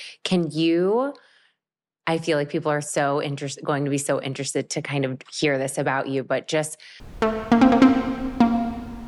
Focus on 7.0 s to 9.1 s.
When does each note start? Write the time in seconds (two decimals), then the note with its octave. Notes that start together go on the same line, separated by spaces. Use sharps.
7.22 A3
7.52 A#3
7.61 C4
7.72 A#3
7.82 C4
8.40 A#3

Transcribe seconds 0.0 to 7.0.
Can you I feel like people are so interested, going to be so interested to kind of hear this about you, but just